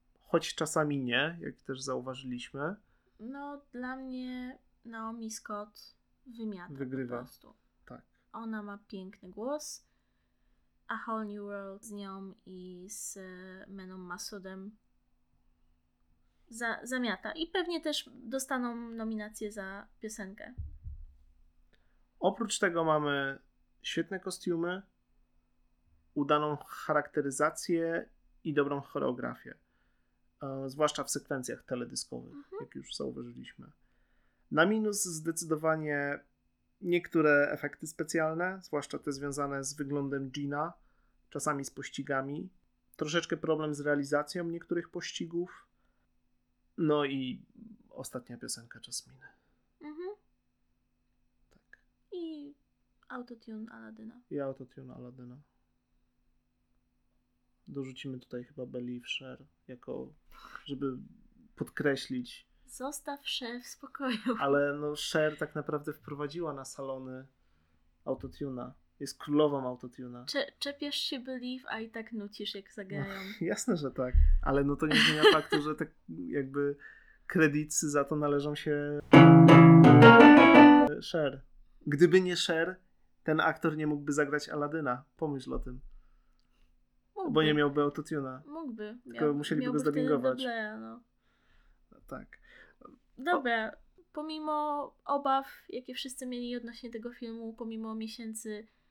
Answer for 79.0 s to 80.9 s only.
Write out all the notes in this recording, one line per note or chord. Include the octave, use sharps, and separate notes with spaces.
C#3 E3
C#3 E3
B2 D3
A#3 C#4
B3 D4
C#4 E4
B3 D4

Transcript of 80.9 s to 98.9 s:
Cher. Gdyby nie Cher, ten aktor nie mógłby zagrać Aladyna. Pomyśl o tym. Mógłby. Bo nie miałby autotuna. Mógłby. Tylko musieliby go zdubbingować. dublera, no. Tak. Dobra, pomimo obaw, jakie wszyscy mieli odnośnie tego filmu, pomimo miesięcy